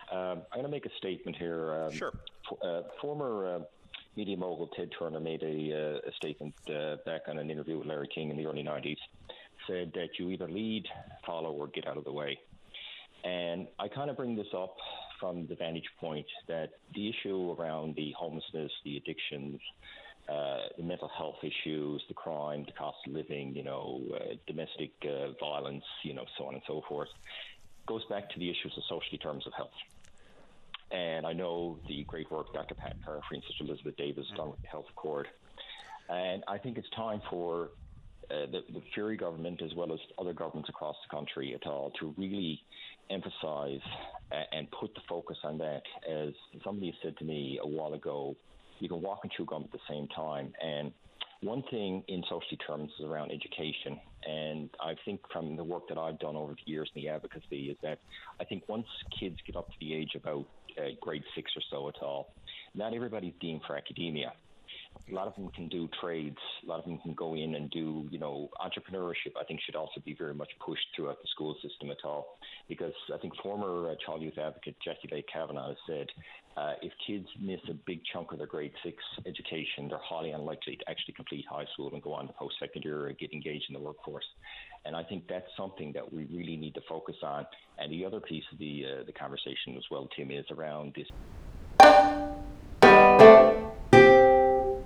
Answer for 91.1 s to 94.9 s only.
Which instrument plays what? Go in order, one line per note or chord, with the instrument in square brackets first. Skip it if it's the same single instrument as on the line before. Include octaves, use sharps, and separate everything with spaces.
[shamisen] D4 G5
[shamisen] D#3 [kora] G3 B3
[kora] A3 C4 D4
[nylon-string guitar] C4 G4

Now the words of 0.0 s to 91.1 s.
Um, I'm going to make a statement here. Um, sure. uh, former uh, media mogul Ted Turner made a, uh, a statement uh, back on an interview with Larry King in the early 90s, said that you either lead, follow, or get out of the way. And I kind of bring this up from the vantage point that the issue around the homelessness, the addictions, uh, the mental health issues, the crime, the cost of living, you know, uh, domestic uh, violence, you know, so on and so forth, goes back to the issues of social determinants of health. And I know the great work Dr. Pat Parfrey and Sister Elizabeth Davis done with the Health Accord. And I think it's time for uh, the, the Furey government, as well as other governments across the country at all, to really emphasize and put the focus on that. As somebody said to me a while ago, you can walk and chew gum at the same time. And one thing in social determinants is around education. And I think from the work that I've done over the years in the advocacy is that I think once kids get up to the age about uh, grade six or so at all, not everybody's deemed for academia a lot of them can do trades. A lot of them can go in and do, you know, entrepreneurship. I think should also be very much pushed throughout the school system at all, because I think former uh, child youth advocate Jackie Lake Kavanagh has said uh, if kids miss a big chunk of their grade six education, they're highly unlikely to actually complete high school and go on to post secondary or get engaged in the workforce. And I think that's something that we really need to focus on. And the other piece of the uh, the conversation as well, Tim, is around this